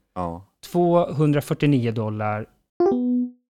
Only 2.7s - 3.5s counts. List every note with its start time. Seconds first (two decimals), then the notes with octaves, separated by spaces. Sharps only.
2.80 F4
2.86 G4
2.92 B3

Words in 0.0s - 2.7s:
Ja, 249 dollar